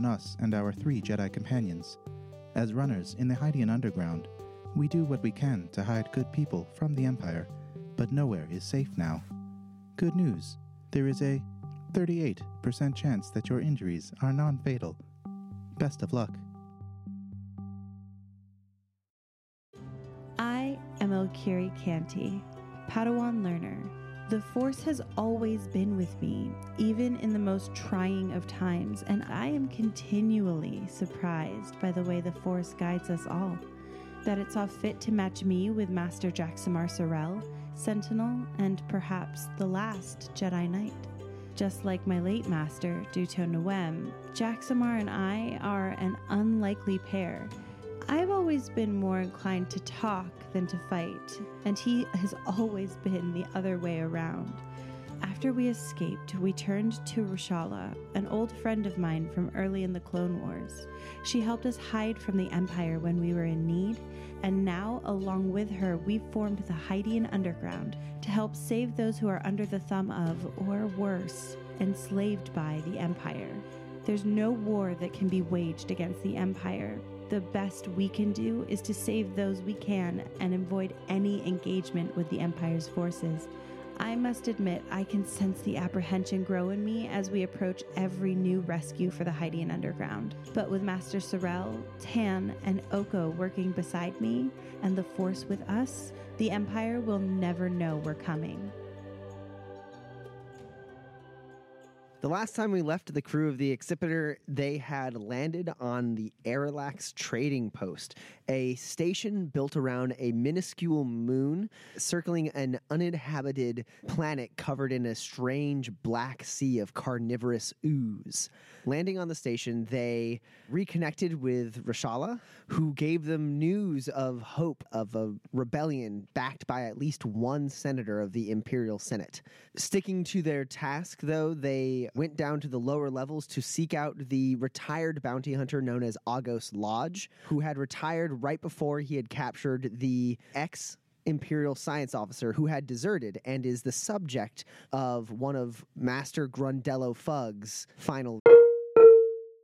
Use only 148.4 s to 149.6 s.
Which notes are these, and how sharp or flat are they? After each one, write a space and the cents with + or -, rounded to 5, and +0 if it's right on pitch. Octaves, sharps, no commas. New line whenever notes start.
A#4 +15
A#4 -45